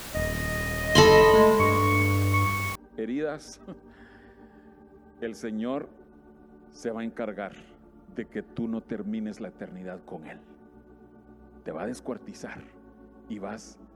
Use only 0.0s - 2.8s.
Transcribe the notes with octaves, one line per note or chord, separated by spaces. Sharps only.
D#1 D#5
F#1 A4 B5 C6
G#3 A3
G2 C#6
C#6